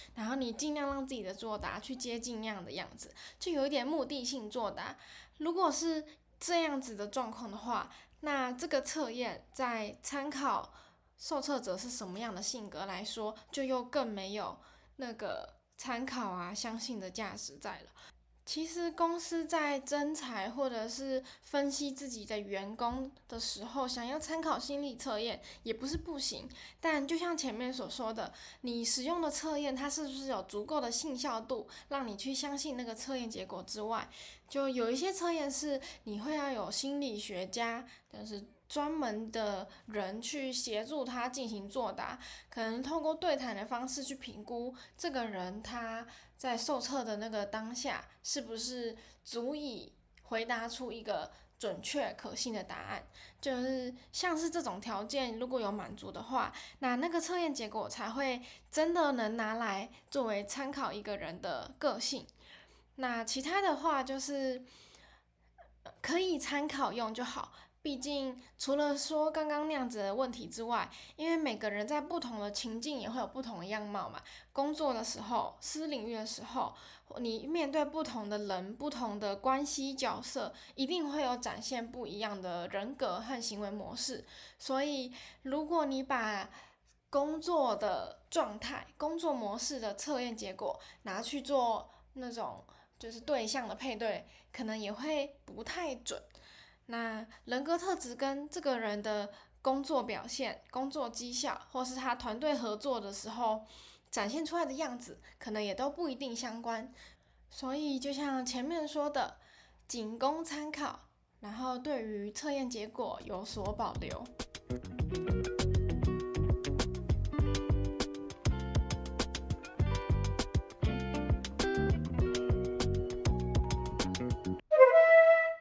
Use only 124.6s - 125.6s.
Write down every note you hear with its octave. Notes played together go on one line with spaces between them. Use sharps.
D#5
C5
B4
E5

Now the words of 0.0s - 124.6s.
然后你尽量让自己的作答去接近那样的样子，就有一点目的性作答。如果是这样子的状况的话，那这个测验在参考受测者是什么样的性格来说，就又更没有那个参考啊、相信的价值在了。其实公司在征才或者是分析自己的员工的时候，想要参考心理测验也不是不行。但就像前面所说的，你使用的测验它是不是有足够的信效度，让你去相信那个测验结果之外，就有一些测验是你会要有心理学家，但是。专门的人去协助他进行作答，可能透过对谈的方式去评估这个人他在受测的那个当下是不是足以回答出一个准确可信的答案。就是像是这种条件如果有满足的话，那那个测验结果才会真的能拿来作为参考一个人的个性。那其他的话就是可以参考用就好。毕竟，除了说刚刚那样子的问题之外，因为每个人在不同的情境也会有不同的样貌嘛。工作的时候、私领域的时候，你面对不同的人、不同的关系角色，一定会有展现不一样的人格和行为模式。所以，如果你把工作的状态、工作模式的测验结果拿去做那种就是对象的配对，可能也会不太准。那人格特质跟这个人的工作表现、工作绩效，或是他团队合作的时候展现出来的样子，可能也都不一定相关。所以就像前面说的，仅供参考，然后对于测验结果有所保留。